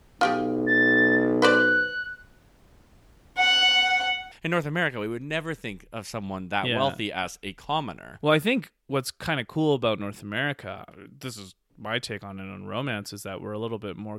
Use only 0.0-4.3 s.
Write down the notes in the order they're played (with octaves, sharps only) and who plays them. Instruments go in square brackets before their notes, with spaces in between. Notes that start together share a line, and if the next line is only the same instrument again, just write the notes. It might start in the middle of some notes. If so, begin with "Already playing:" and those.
[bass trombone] B1 [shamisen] F4 G4 G#4
[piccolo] A6
[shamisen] B4 C5 D5 [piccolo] F#6
[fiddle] F#5